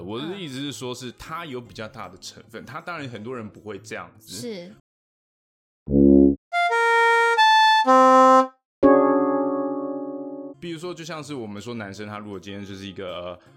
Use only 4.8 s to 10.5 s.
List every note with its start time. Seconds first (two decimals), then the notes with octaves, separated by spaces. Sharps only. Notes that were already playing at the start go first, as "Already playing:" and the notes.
5.89 C#2
6.53 F5
6.70 A#4
7.38 A5
7.86 C4
8.83 C#4 D4 F#4 G#4 C#5